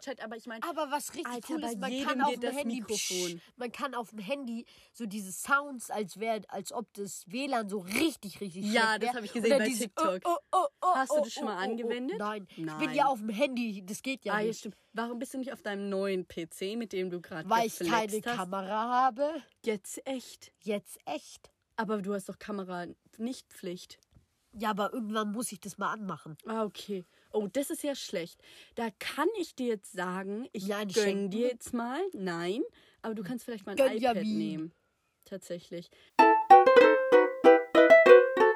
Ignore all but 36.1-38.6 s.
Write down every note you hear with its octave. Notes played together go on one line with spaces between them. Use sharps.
E4 A4 A5
F#4 B4 G5
C5
B4
D#4 A4 C5
D#4 F#4 B4
E4 G4 B4
E4 B4 D#5
E5
F#4 B4 C5
F#4 A4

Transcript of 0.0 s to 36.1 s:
Chat, aber ich meine, Aber was richtig Alter, cool ist, man kann auf dem das Handy, Mikrofon. man kann auf dem Handy so diese Sounds, als wäre, als ob das WLAN so richtig, richtig Ja, das wär. hab ich gesehen bei dieses, TikTok. Oh, oh, oh, Hast du oh, das schon mal oh, oh, oh. angewendet? Nein. ich bin Nein. ja auf dem Handy, das geht ja ah, ja, nicht. stimmt. Warum bist du nicht auf deinem neuen PC, mit dem du gerade Weil ich keine hast? Kamera habe. Jetzt echt. Jetzt echt. Aber du hast doch Kamera nicht Pflicht. Ja, aber irgendwann muss ich das mal anmachen. Ah, okay. Oh, das ist ja schlecht. Da kann ich dir jetzt sagen, ich Ja, gönn schenken. dir jetzt mal. Nein, aber du kannst vielleicht mal ein Gönn ja iPad wie. nehmen. Tatsächlich.